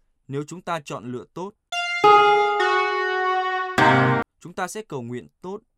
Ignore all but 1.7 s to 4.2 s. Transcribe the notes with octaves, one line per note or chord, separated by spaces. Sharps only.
F5
G#4
F#4
G#2 C3 A#3